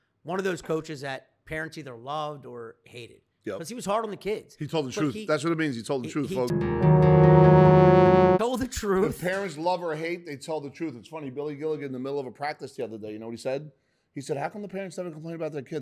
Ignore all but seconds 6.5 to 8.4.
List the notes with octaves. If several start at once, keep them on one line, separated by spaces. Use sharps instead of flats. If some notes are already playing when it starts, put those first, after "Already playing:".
Already playing: F1 D#3 G#3
D#2
D#3 F#3
F2
D#4
G#3
F2
G#3
F2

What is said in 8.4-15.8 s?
told the truth. If parents love or hate, they tell the truth. It's funny. Billy Gilligan, in the middle of a practice the other day, you know what he said? He said, "How come the parents never complain about their kid?